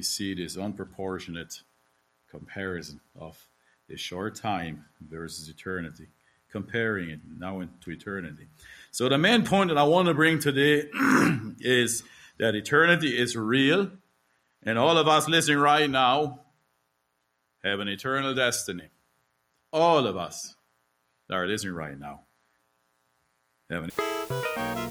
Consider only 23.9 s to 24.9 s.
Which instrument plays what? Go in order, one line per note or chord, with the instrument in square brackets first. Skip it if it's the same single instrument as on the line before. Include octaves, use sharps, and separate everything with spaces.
[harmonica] E4 A4 [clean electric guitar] G#4
[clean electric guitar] C3 [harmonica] B4
[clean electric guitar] A#4 D#5
[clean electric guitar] B1 A#3 [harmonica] D#4 C#5 G5
[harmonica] F4 E5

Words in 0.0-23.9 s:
see this unproportionate comparison of a short time versus eternity, comparing it now into eternity. So the main point that I want to bring today is that eternity is real, and all of us listening right now have an eternal destiny. All of us that are listening right now have an